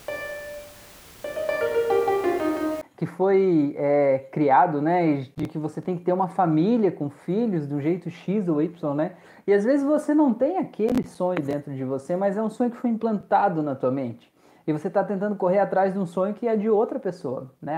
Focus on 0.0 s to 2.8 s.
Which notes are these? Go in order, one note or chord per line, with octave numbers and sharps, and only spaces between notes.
D5
D5
D#5
D5
A#4
A#4
G4
G4
F4
D#4
D#4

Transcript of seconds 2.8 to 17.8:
Que foi é, criado, né? De que você tem que ter uma família com filhos um jeito X ou Y, né? E às vezes você não tem aquele sonho dentro de você, mas é um sonho que foi implantado na tua mente. E você está tentando correr atrás de um sonho que é de outra pessoa, né?